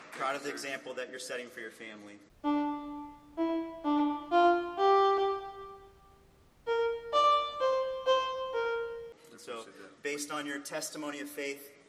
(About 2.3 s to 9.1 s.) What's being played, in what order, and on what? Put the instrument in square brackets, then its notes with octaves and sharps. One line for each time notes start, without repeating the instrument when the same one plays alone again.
[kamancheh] D4
E4
D4
F4
G4
A#4
D5
C5
C5
A#4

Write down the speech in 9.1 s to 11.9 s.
And so, based on your testimony of faith,